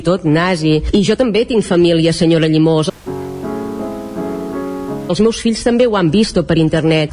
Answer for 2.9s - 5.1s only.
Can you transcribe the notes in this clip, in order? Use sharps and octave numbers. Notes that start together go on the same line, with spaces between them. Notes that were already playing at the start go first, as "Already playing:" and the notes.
F#2 C#3 F#3
A2 F#3 A3 C#4 G#4
G#3 C4 E4 G#4
F#2 E3 A3 C#4 G#4
F#3 C#4 G#4 C#5
C#3 G#3 D#4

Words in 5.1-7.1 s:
Els meus fills també ho han vist per internet.